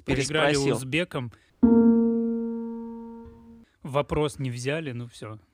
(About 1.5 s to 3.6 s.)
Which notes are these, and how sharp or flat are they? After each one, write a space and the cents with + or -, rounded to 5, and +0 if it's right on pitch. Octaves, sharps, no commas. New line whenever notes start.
A#3 -20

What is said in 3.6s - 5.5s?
вопрос не взяли, ну все.